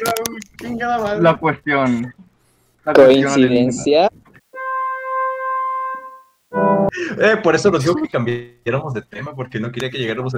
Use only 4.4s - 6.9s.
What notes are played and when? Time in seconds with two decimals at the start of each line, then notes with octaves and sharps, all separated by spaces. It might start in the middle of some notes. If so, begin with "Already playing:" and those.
4.55 C5
6.53 G#2 E3 G3 B4